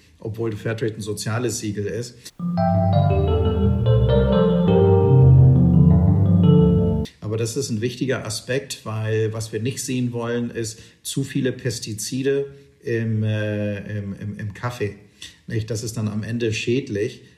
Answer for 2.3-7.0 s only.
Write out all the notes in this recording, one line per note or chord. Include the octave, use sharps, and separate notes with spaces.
F3
G2 E5 G5
G2
D3 D5 F5
E2 G4
E2 A4
G3 A4
A#2
C2
A4 C5
C2
A#4 D5
G3
F3 A4 C5
F3
G2 G4 A#4
G2
C3
E2
E2
F3
D3
G2
G2
F3
D3 A4
D2
D2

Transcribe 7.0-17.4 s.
Aber das ist ein wichtiger Aspekt, weil was wir nicht sehen wollen, ist zu viele Pestizide im, äh, im, im, im, Kaffee. Nicht? Das ist dann am Ende schädlich.